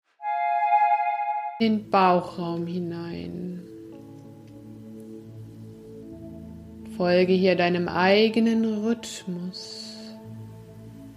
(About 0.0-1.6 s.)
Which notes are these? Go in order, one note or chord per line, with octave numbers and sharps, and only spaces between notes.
F5 G#5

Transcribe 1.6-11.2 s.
den Bauchraum hinein. Folge hier deinem eigenen Rhythmus.